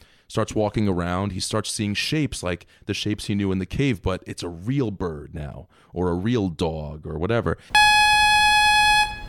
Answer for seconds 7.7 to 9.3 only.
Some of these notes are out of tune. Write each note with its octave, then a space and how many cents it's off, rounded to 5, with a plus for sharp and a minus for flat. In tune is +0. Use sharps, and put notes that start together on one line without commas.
G#5 +25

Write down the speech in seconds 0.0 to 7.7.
starts walking around. He starts seeing shapes like the shapes he knew in the cave, but it's a real bird now, or a real dog, or whatever.